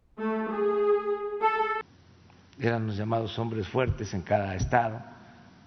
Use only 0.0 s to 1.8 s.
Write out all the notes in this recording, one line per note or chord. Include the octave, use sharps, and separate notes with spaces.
A3
G#4
A4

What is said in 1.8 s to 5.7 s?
eran los llamados hombres fuertes en cada estado,